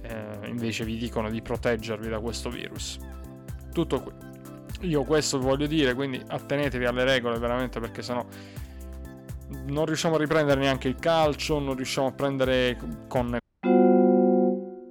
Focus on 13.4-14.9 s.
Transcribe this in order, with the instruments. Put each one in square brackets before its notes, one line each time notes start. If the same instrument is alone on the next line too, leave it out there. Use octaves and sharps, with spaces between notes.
[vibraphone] G3 B3 F4 F#4 C5 F#5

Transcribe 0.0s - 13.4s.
eh, invece vi dicono di proteggervi da questo virus. Tutto qui. Io questo voglio dire, quindi attenetevi alle regole veramente perché sennò non riusciamo a riprendere neanche il calcio, non riusciamo a prendere con,